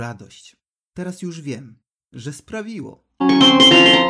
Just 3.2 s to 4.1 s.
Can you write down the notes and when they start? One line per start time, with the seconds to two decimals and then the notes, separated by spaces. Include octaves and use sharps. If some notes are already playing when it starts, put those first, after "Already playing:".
Already playing: F#3 C#4
3.29 C#6
3.41 C4 C6
3.60 C6
3.71 F3 A#5
3.86 C6
3.93 A#5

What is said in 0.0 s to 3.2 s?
radość. Teraz już wiem, że sprawiło.